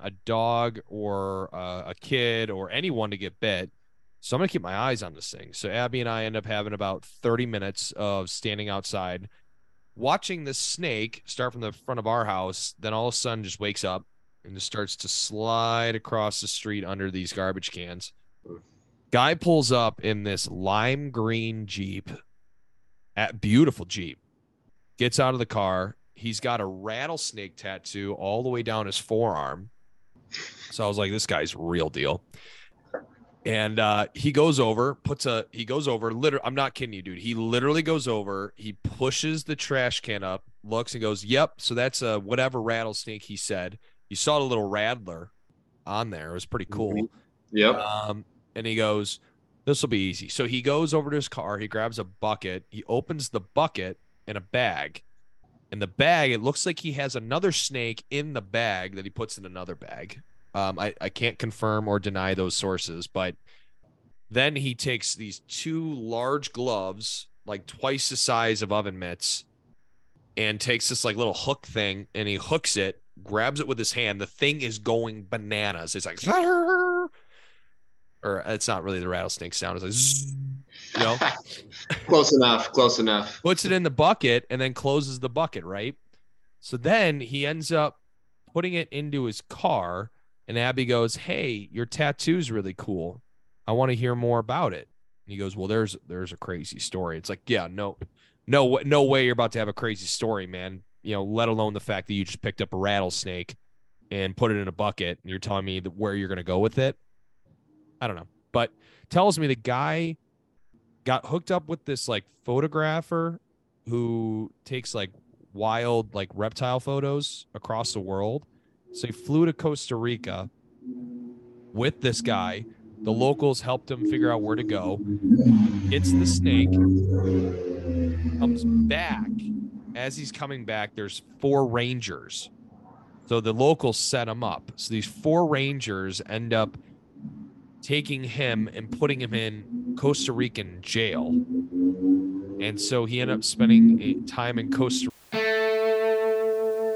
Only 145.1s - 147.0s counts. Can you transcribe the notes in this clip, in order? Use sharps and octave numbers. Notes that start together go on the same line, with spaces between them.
A3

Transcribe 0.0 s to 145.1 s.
a dog or uh, a kid or anyone to get bit. So I'm gonna keep my eyes on this thing. So Abby and I end up having about 30 minutes of standing outside, watching this snake start from the front of our house. Then all of a sudden just wakes up and just starts to slide across the street under these garbage cans. Guy pulls up in this lime green Jeep, at beautiful Jeep, gets out of the car. He's got a rattlesnake tattoo all the way down his forearm. So I was like, this guy's real deal. And uh, he goes over, puts a, he goes over, literally, I'm not kidding you, dude. He literally goes over, he pushes the trash can up, looks and goes, yep. So that's a whatever rattlesnake he said. You saw the little rattler on there. It was pretty cool. Yep. Um, and he goes, This will be easy. So he goes over to his car, he grabs a bucket, he opens the bucket in a bag. In the bag, it looks like he has another snake in the bag that he puts in another bag. Um, I, I can't confirm or deny those sources, but then he takes these two large gloves, like twice the size of oven mitts, and takes this like little hook thing and he hooks it, grabs it with his hand. The thing is going bananas. It's like, or it's not really the rattlesnake sound. It's like, you know, close enough. Close enough. puts it in the bucket and then closes the bucket, right? So then he ends up putting it into his car, and Abby goes, "Hey, your tattoo's really cool. I want to hear more about it." And he goes, "Well, there's there's a crazy story." It's like, yeah, no, no, no way you're about to have a crazy story, man. You know, let alone the fact that you just picked up a rattlesnake and put it in a bucket and you're telling me where you're going to go with it. I don't know. But tells me the guy got hooked up with this like photographer who takes like wild like reptile photos across the world. So he flew to Costa Rica with this guy. The locals helped him figure out where to go. Hits the snake. Comes back. As he's coming back, there's four rangers. So the locals set him up. So these four rangers end up taking him and putting him in Costa Rican jail. And so he ended up spending time in Costa